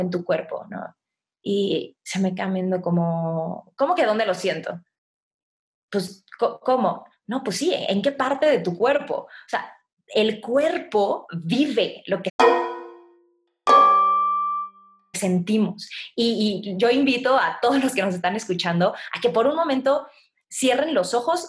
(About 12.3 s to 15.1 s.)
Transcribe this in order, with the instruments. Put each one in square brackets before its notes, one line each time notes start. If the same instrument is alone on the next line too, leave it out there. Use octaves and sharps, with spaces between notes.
[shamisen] F4 A#4 B4
[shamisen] G3 C#5 [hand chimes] D6